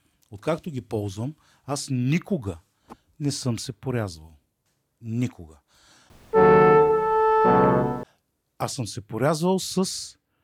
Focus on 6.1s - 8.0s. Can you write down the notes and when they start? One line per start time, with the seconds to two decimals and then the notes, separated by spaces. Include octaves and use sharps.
6.35 D#2 C#3 F#3 A4
6.89 A4
7.43 C#2 B2 F#3